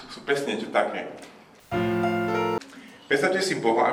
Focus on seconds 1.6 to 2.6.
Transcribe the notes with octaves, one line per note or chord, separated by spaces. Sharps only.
A2 F3 F5
F5
A4
A#4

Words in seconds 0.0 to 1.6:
sú presne niečo také.